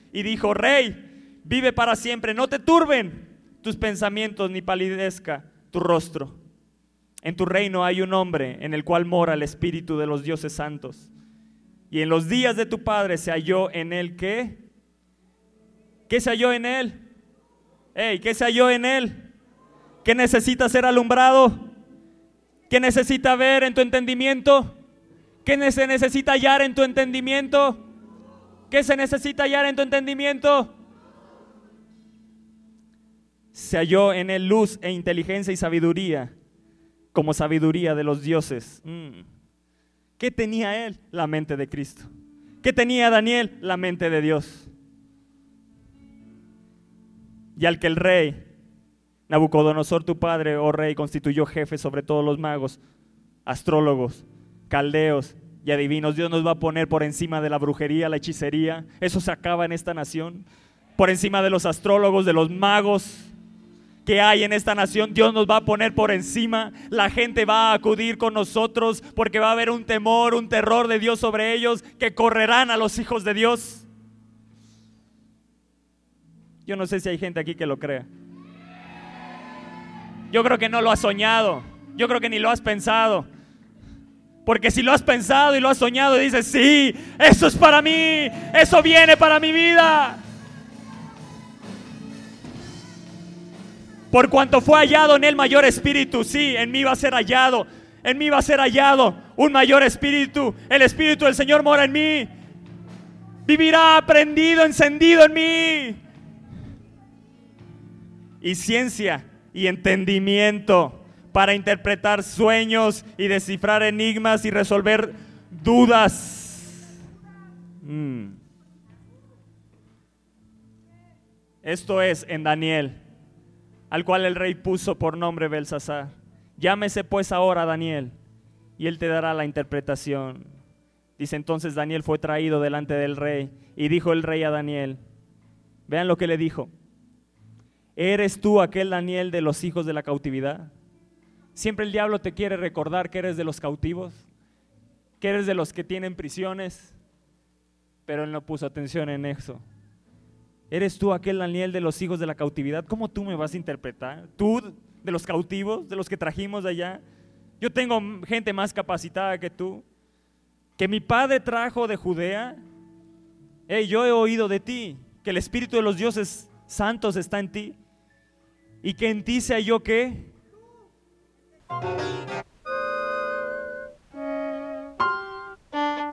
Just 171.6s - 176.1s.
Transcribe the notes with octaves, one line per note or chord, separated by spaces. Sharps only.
B2 G#3 F5 C6
G2 F3 F#4 A5
C3 D4 D#4 A#4 G#6 E7
E2 F3 G3 G4
E2 A3 C5 D5 D#6 F#6
C#4 D#5
G4 C6 F6
D4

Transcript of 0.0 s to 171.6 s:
y dijo, rey, vive para siempre, no te turben tus pensamientos ni palidezca tu rostro. En tu reino hay un hombre en el cual mora el espíritu de los dioses santos. Y en los días de tu padre se halló en él qué? ¿Qué se halló en él? Hey, ¿qué se halló en él? ¿Qué necesita ser alumbrado? ¿Qué necesita ver en tu entendimiento? ¿Qué se necesita hallar en tu entendimiento? ¿Qué se necesita hallar en tu entendimiento? Se halló en él luz e inteligencia y sabiduría, como sabiduría de los dioses. Mm. ¿Qué tenía él? La mente de Cristo. ¿Qué tenía Daniel? La mente de Dios. Y al que el rey, Nabucodonosor tu padre, oh rey, constituyó jefe sobre todos los magos, astrólogos, caldeos y adivinos, Dios nos va a poner por encima de la brujería, la hechicería. Eso se acaba en esta nación. Por encima de los astrólogos, de los magos, que hay en esta nación, Dios nos va a poner por encima. La gente va a acudir con nosotros porque va a haber un temor, un terror de Dios sobre ellos que correrán a los hijos de Dios. Yo no sé si hay gente aquí que lo crea. Yo creo que no lo has soñado. Yo creo que ni lo has pensado. Porque si lo has pensado y lo has soñado, dices, sí, eso es para mí, eso viene para mi vida. Por cuanto fue hallado en él mayor espíritu, sí, en mí va a ser hallado. En mí va a ser hallado un mayor espíritu. El espíritu del Señor mora en mí. Vivirá aprendido, encendido en mí. Y ciencia y entendimiento para interpretar sueños y descifrar enigmas y resolver dudas. Mm. Esto es en Daniel al cual el rey puso por nombre Belsasar. Llámese pues ahora Daniel, y él te dará la interpretación. Dice entonces Daniel fue traído delante del rey, y dijo el rey a Daniel, vean lo que le dijo, ¿Eres tú aquel Daniel de los hijos de la cautividad? Siempre el diablo te quiere recordar que eres de los cautivos, que eres de los que tienen prisiones, pero él no puso atención en eso. ¿Eres tú aquel Daniel de los hijos de la cautividad? ¿Cómo tú me vas a interpretar? ¿Tú de los cautivos, de los que trajimos de allá? Yo tengo gente más capacitada que tú. Que mi padre trajo de Judea. Yo he oído de ti que el Espíritu de los dioses santos está en ti. Y que en ti sea yo qué?